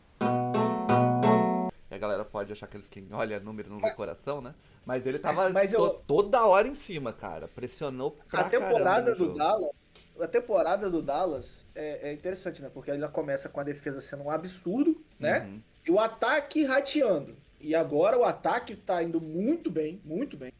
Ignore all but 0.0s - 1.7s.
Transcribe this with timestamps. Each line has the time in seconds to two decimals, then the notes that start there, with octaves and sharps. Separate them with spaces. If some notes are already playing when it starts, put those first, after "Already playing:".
0.21 B2 B3
0.54 F#3 A3
0.89 B2 B3
1.23 F#3 A3